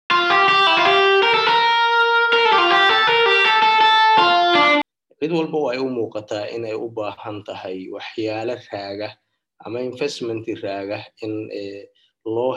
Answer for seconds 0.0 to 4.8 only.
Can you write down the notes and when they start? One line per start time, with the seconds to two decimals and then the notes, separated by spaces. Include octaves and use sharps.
0.11 F4
0.30 G4
0.48 G4
0.67 E4
0.77 F4
0.85 G4
1.23 A#4
1.34 A4
1.47 A#4
2.33 A#4
2.45 A4
2.53 G4
2.58 F4
2.70 G4
2.89 A4
3.07 A#4
3.26 G4
3.45 A4
3.62 A4
3.81 A4
4.18 F4
4.55 D4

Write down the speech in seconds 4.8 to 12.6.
cid walba oo ay u muuqataa inay u baahan tahay waxyaalo raaga ama investment raaga in loo